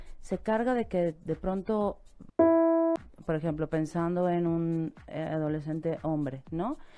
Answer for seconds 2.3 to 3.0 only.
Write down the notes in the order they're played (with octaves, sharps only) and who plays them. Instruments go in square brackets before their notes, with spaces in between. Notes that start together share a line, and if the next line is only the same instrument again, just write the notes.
[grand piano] E4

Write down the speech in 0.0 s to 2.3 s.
se carga de que de pronto